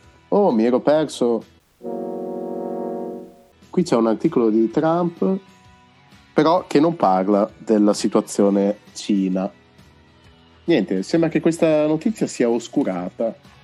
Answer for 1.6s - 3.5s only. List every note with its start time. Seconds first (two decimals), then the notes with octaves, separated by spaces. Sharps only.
1.82 E2 F#3 A#3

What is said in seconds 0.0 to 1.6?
oh mi ero perso,